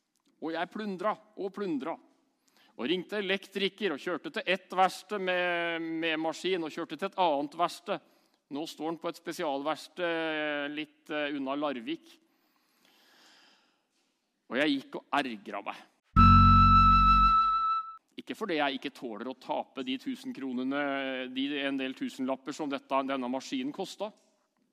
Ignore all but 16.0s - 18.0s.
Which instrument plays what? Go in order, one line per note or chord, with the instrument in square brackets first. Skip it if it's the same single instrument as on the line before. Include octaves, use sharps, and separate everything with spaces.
[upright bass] F#1 [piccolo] E6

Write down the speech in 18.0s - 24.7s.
Ikke fordi jeg ikke tåler å tape de tusen kronene, de en del tusenlapper som dette, denne maskinen kosta.